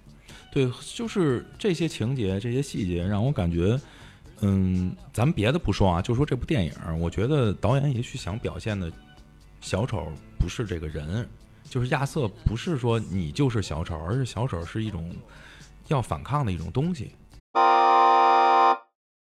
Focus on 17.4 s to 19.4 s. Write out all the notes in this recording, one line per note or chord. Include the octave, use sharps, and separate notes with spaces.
C4 F4 A#4 D5 D6 D#6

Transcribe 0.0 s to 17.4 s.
对，就是这些情节、这些细节让我感觉。嗯，咱们别的不说啊，就说这部电影，我觉得导演也许想表现的小丑不是这个人，就是亚瑟不是说你就是小丑，而是小丑是一种要反抗的一种东西，